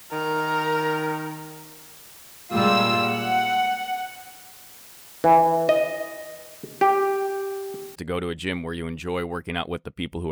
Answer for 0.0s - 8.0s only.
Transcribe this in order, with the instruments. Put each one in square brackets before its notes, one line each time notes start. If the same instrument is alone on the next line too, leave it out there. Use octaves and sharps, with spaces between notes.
[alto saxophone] D#3 [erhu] A#4
[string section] A#2 G3 G#3 F4 E6
F#5
[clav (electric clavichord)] E3
D#5
G4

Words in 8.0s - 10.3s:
to go to a gym where you enjoy working out with the people who